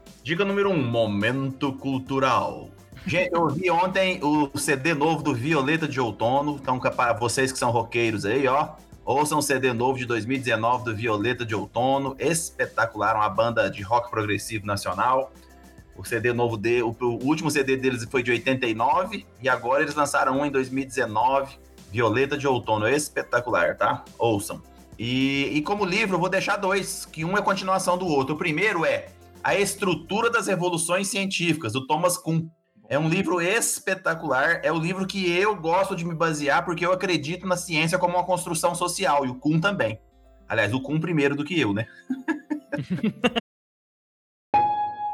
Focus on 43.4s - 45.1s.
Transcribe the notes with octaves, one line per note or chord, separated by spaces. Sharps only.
G#5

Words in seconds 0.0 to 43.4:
Dica número um: momento cultural. Gente, eu vi ontem o CD novo do Violeta de Outono. Então, para vocês que são roqueiros aí, ó, ouçam o CD novo de 2019 do Violeta de Outono. Espetacular, uma banda de rock progressivo nacional. O CD novo dele, o, o último CD deles foi de 89 e agora eles lançaram um em 2019, Violeta de Outono. Espetacular, tá? Ouçam. E, e como livro, eu vou deixar dois, que um é continuação do outro. O primeiro é A Estrutura das Revoluções Científicas, do Thomas Kuhn. É um livro espetacular, é o livro que eu gosto de me basear porque eu acredito na ciência como uma construção social, e o Kuhn também. Aliás, o Kuhn primeiro do que eu, né?